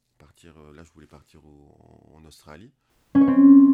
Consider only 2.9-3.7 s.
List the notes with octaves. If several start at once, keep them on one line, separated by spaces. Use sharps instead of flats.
C#4
C#5
C4